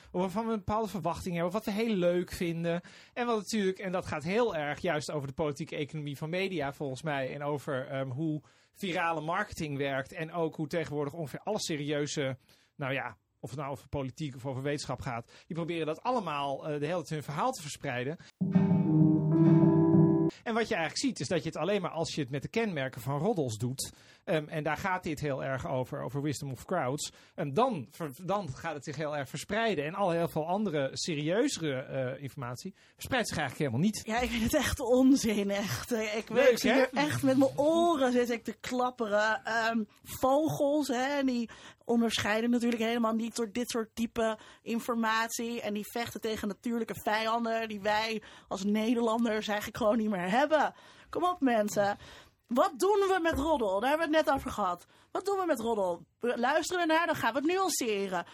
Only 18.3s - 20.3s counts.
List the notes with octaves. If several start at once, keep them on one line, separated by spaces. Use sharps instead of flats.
G2
G2
G2
D#3
G2
D#3
E3 E4
G2
G2
E3
G2